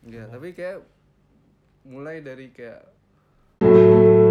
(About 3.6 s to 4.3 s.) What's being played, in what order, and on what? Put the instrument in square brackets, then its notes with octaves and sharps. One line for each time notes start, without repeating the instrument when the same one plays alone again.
[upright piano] A2 F#3 A3
A3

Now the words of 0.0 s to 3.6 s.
Ya tapi kayak mulai dari kayak